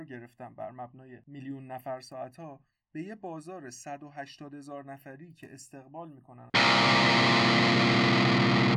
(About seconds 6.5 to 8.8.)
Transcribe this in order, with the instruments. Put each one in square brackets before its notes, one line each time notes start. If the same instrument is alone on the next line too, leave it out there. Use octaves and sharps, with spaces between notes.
[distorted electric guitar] C2 A#2